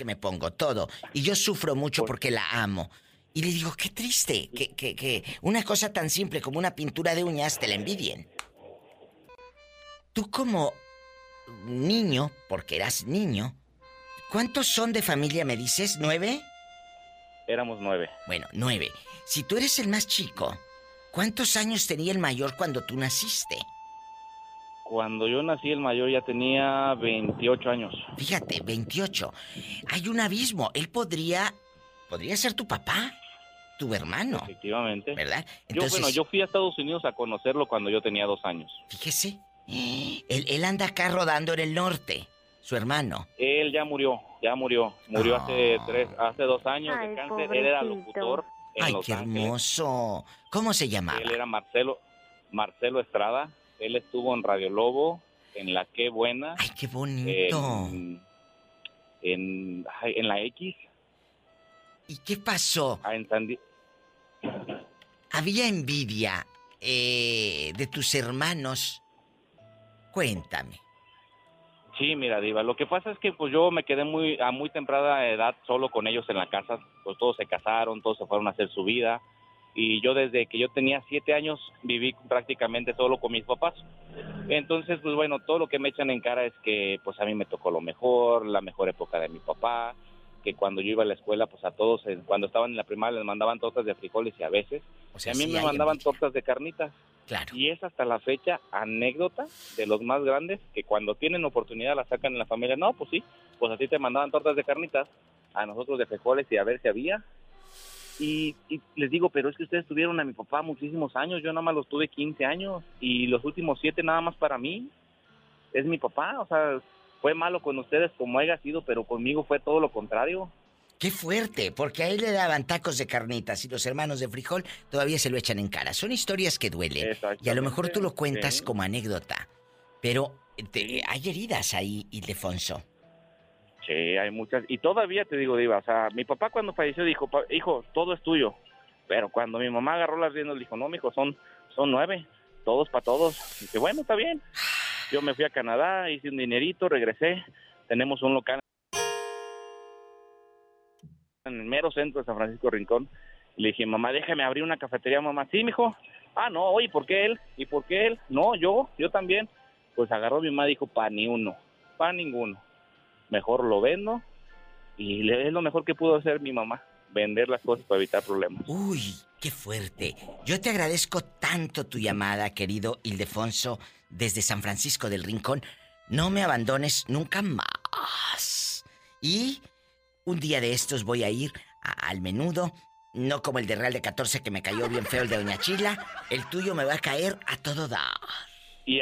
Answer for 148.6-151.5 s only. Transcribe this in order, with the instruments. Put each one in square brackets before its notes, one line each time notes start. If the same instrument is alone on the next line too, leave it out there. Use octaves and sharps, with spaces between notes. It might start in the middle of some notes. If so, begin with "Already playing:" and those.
[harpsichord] F4 G#4 A#4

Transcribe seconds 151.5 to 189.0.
en el mero centro de San Francisco Rincón. Le dije, mamá, déjame abrir una cafetería, mamá. Sí, mijo. Ah, no, oye, ¿por qué él? ¿Y por qué él? No, yo, yo también. Pues agarró mi mamá y dijo, pa' ni uno, pa' ninguno. Mejor lo vendo y es lo mejor que pudo hacer mi mamá, vender las cosas para evitar problemas. Uy, qué fuerte. Yo te agradezco tanto tu llamada, querido Ildefonso, desde San Francisco del Rincón. No me abandones nunca más. Y un día de estos voy a ir al menudo, no como el de Real de 14 que me cayó bien feo el de Doña Chila. El tuyo me va a caer a todo dar. Y